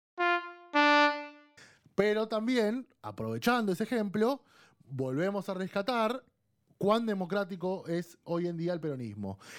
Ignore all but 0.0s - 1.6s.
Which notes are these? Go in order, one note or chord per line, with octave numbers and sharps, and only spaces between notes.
F4
D4